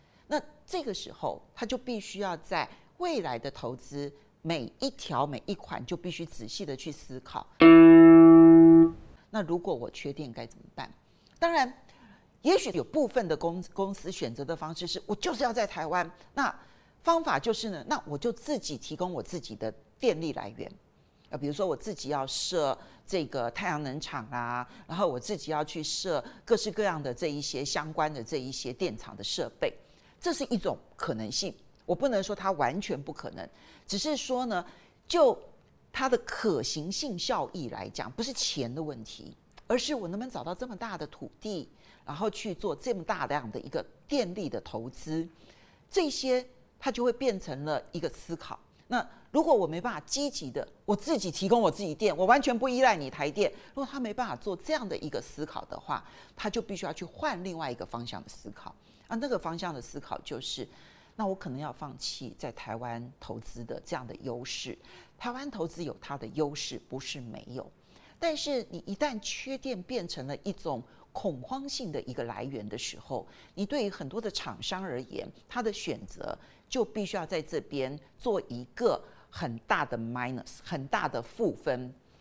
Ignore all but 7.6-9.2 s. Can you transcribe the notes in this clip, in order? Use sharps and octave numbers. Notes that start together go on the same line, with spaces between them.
E3